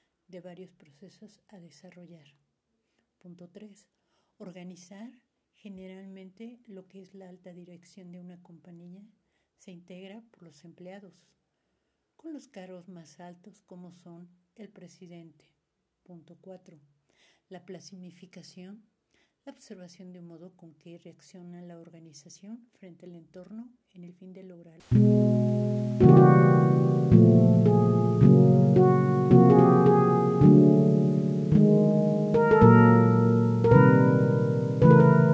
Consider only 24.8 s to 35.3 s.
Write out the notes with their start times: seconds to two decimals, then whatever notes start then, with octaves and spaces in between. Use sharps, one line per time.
24.92 B2 G#3
26.00 C#3 E3 G3 A#3 F#4
26.09 G4
26.17 F#4
27.12 A#2 F3 A3
27.66 G#4
28.21 C#3 F#3 A#3
28.76 F#4
29.31 C3 F3 A#3 F#4
29.50 G#4
29.59 G4
29.86 G#4
30.41 D3 F#3 A3
31.52 D#3 G#3
32.34 A#4
32.51 A4
32.61 A#2 F#3 A#3 A#4
33.64 A#4
33.71 C3 D#3 G3 B4
34.82 C#3 E3 A3 B4
34.90 A#4
35.00 B4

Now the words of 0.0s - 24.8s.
de varios procesos a desarrollar. Punto 3. Organizar generalmente lo que es la alta dirección de una compañía se integra por los empleados, con los cargos más altos como son el presidente. Punto 4. La planificación, la observación de un modo con que reacciona la organización frente al entorno en el fin de lograr